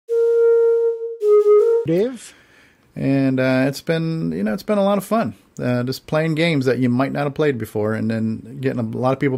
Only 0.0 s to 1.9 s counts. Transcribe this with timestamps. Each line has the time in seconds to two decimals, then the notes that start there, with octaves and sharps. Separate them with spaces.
0.09 A#4
1.22 G#4
1.39 G#4
1.59 A#4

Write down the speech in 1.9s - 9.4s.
Dave. and uh, it's been you know it's been a lot of fun uh, just playing games that you might not have played before and then getting a lot of people